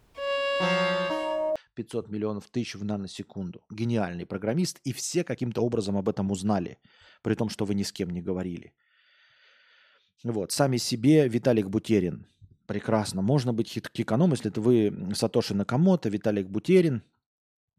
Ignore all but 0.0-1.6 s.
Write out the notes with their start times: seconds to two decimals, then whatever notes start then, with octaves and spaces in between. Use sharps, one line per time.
0.19 C#5
0.60 F3 F#3
1.10 D#4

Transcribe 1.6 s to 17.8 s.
500 миллионов тысяч в наносекунду. Гениальный программист, и все каким-то образом об этом узнали, при том, что вы ни с кем не говорили. Вот, сами себе Виталик Бутерин. Прекрасно. Можно быть хиканом, если это вы Сатоши Накамото, Виталик Бутерин